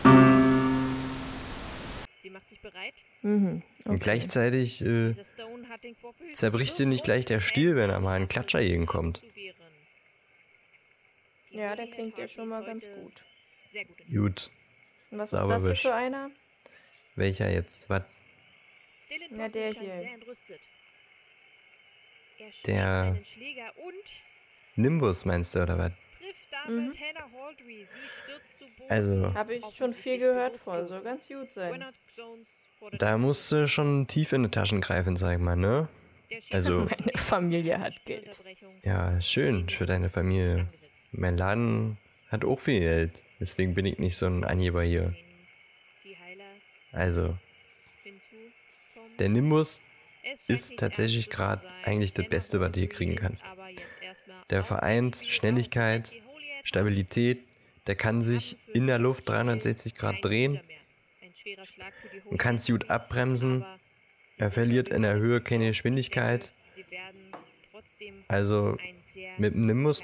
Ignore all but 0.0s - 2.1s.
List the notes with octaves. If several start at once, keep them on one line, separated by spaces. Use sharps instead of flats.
C3 D6